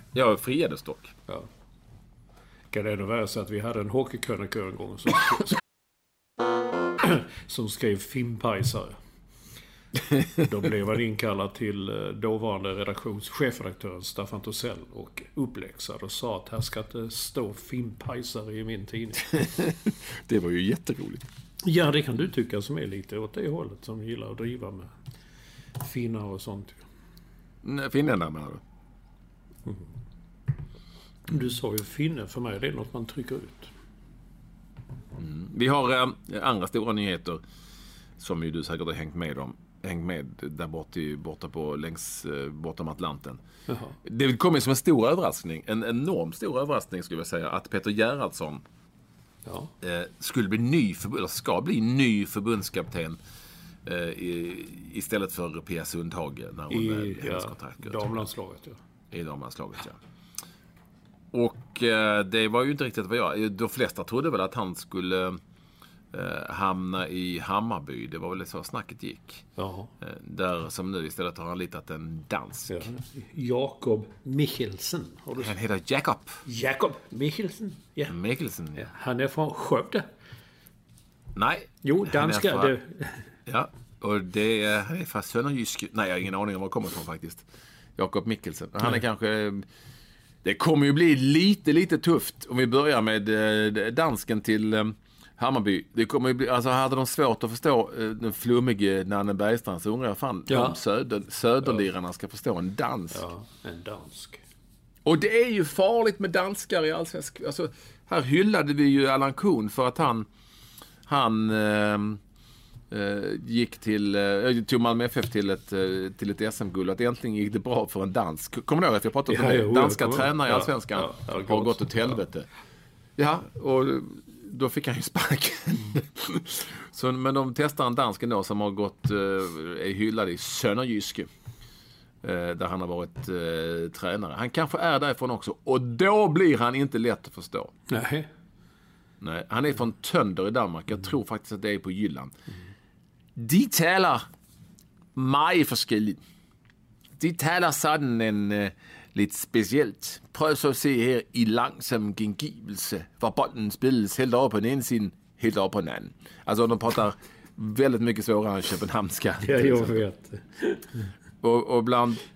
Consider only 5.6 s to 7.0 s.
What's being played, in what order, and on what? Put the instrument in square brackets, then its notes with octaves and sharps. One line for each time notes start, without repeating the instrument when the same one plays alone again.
[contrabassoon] A#2 [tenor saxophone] B3
[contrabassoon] F2 [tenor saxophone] F4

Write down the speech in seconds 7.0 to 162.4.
som skrev fimpajsare. Då blev han inkallad till eh, dåvarande redaktions chefredaktören Staffan Tosell och uppläxad och sa att här ska inte stå fimpajsare i min tidning. Det var ju jätteroligt. Ja, det kan du tycka som är lite åt det hållet. Som gillar att driva med finnar och sånt. Finländare menar du? Du sa ju finne. För mig det är något man trycker ut. Vi har eh, andra stora nyheter som ju du säkert har hängt med om. Hängt med där borta, i- borta på längs eh, bortom Atlanten. Jaha. Det kom ju som en stor överraskning, en enormt stor överraskning skulle jag säga, att Peter Gerhardsson Ja. eh, skulle bli ny, eller ska bli ny förbundskapten eh, i, istället för Pia Sundhage när hon I hennes ja, kontrakt går damlandslaget, ja. I damlandslaget, ja. Och eh, det var ju inte riktigt vad jag... De flesta trodde väl att han skulle eh, hamna i Hammarby. Det var väl så snacket gick. Jaha. Eh, där som nu istället har han litat en dansk. Ja. Jakob Michelsen. Du Han heter Jakob Jakob Michelsen. Ja. Mikkelsen. Ja. Han är från Skövde. Nej. Jo, danska. från- Det, Ja, och det är, han är från Söderjysk. Nej, jag har ingen aning om var han kommer ifrån faktiskt. Jakob Mikkelsen. Han är kanske... Det kommer ju bli lite, lite tufft om vi börjar med eh, dansken till eh, Hammarby. Det kommer ju bli, alltså hade de svårt att förstå eh, den flummige Nanne Bergstrand så undrar jag fan Ja. om söder, söderlirarna ska förstå en dans. ja, en dansk. Och det är ju farligt med danskar i allsvensk... Alltså, här hyllade vi ju Allan Kuhn för att han... Han... Eh, Eh, gick till, eh, tog Malmö FF till ett, eh, till ett SM-guld. Att äntligen gick det bra för en dansk. Kommer du ihåg att jag pratade om Ja, det? Danska tränare i. Allsvenskan Ja, ja, har gått åt helvete. Ja, och då fick han ju sparken. Så, men de testar en dansk då som har gått, eh, är hyllad i Sönderjyske. Eh, där han har varit eh, tränare. Han kanske är därifrån också. Och då blir han inte lätt att förstå. Nej. Nej, han är från Tönder i Danmark. Jag tror faktiskt att det är på Jylland. De taler meget forskelligt. De taler sådan en uh, lidt specielt. Prøv så at se her i langsom gengivelse, hvor bolden spilles helt over på den ene siden, helt over på den anden. Alltså de pratar väldigt mycket svårare än köpenhamnska. Ja, jag vet. Och, och bland